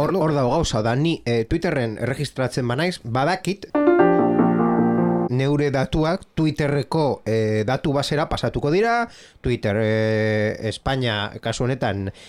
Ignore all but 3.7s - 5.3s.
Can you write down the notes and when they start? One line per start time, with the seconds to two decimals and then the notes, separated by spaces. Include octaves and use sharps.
3.75 D4
3.87 F4
3.99 F3 D4 G4
4.19 A#1
4.39 A#1
4.59 A#2
4.78 A#1
4.98 F3